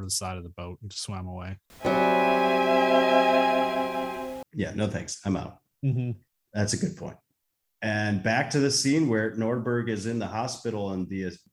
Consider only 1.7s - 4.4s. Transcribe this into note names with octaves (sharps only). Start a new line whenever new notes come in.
F#3 G3 C4 E5 G#5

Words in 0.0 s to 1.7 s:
the side of the boat and just swam away.